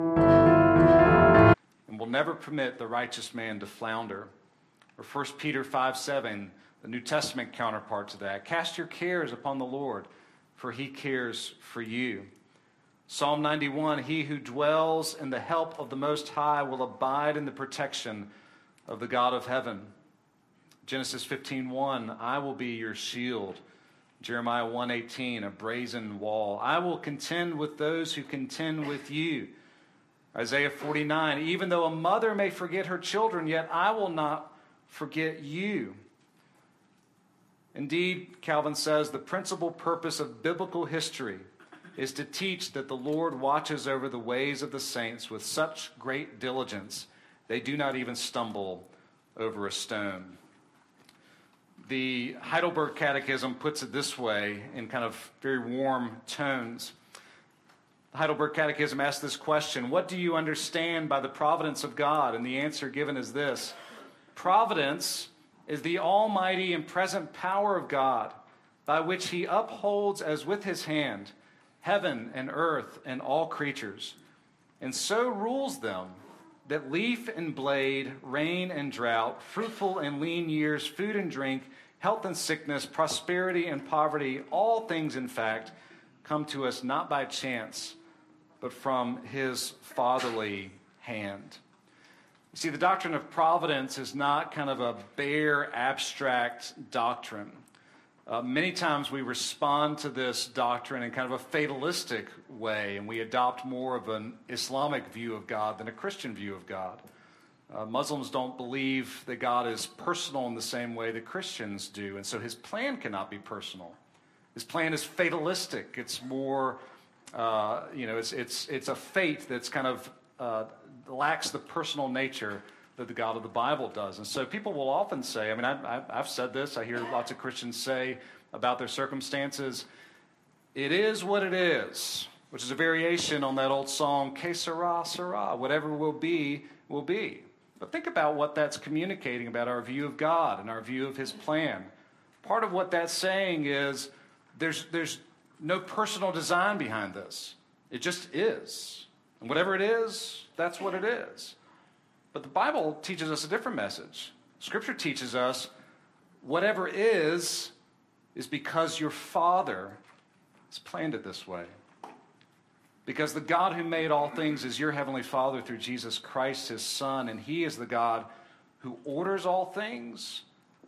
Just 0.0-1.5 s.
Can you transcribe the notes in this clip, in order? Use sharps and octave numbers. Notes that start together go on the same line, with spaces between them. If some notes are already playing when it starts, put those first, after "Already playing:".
Already playing: E3
G1 E4
G1 F4
E2 E4
F4
F1 E4
A2 F4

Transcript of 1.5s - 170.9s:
and will never permit the righteous man to flounder. Or 1 Peter 5 7, the New Testament counterpart to that. Cast your cares upon the Lord, for he cares for you. Psalm 91 He who dwells in the help of the Most High will abide in the protection of the God of heaven. Genesis 15:1 I will be your shield. Jeremiah 1:18 a brazen wall. I will contend with those who contend with you. Isaiah 49 Even though a mother may forget her children, yet I will not forget you. Indeed, Calvin says the principal purpose of biblical history is to teach that the Lord watches over the ways of the saints with such great diligence they do not even stumble over a stone. The Heidelberg Catechism puts it this way in kind of very warm tones. The Heidelberg Catechism asks this question What do you understand by the providence of God? And the answer given is this Providence is the almighty and present power of God by which he upholds as with his hand heaven and earth and all creatures, and so rules them that leaf and blade, rain and drought, fruitful and lean years, food and drink, health and sickness, prosperity and poverty, all things, in fact, come to us not by chance, but from his fatherly hand. You see, the doctrine of providence is not kind of a bare, abstract doctrine. Uh, many times we respond to this doctrine in kind of a fatalistic way, and we adopt more of an Islamic view of God than a Christian view of God. Uh, Muslims don't believe that God is personal in the same way that Christians do, and so his plan cannot be personal. His plan is fatalistic. It's more, uh, you know, it's, it's, it's a fate that's kind of uh, lacks the personal nature that the God of the Bible does. And so people will often say, I mean, I, have said this, I hear lots of Christians say about their circumstances, it is what it is, which is a variation on that old song, Que sera, sera, whatever will be, will be. But think about what that's communicating about our view of God and our view of His plan. Part of what that's saying is there's, there's no personal design behind this, it just is. And whatever it is, that's what it is. But the Bible teaches us a different message. Scripture teaches us whatever is, is because your Father has planned it this way. Because the God who made all things is your Heavenly Father through Jesus Christ, His Son, and He is the God who orders all things,